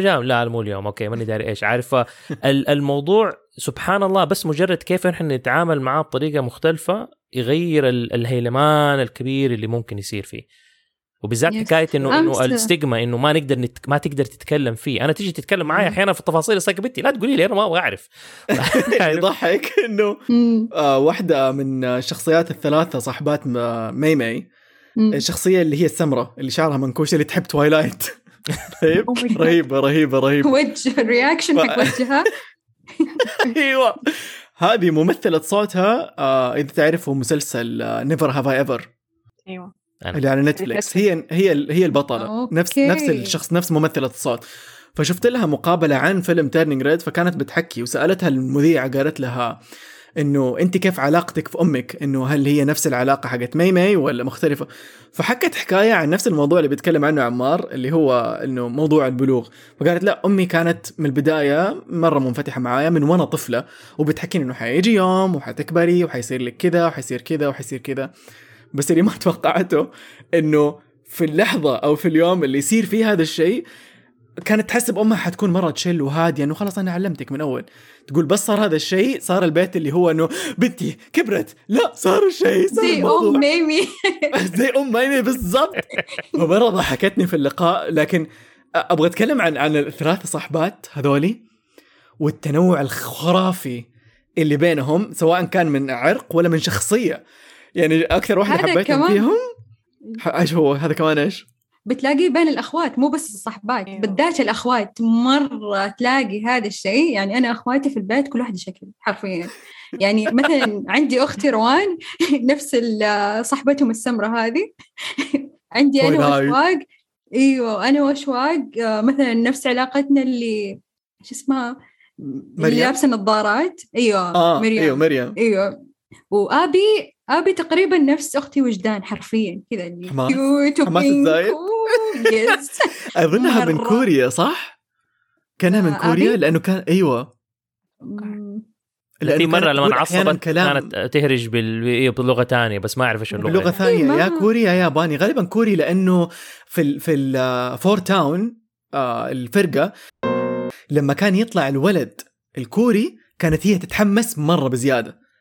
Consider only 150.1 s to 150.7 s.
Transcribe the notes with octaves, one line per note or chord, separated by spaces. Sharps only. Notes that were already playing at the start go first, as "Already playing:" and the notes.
B2 F#3 A#3 C5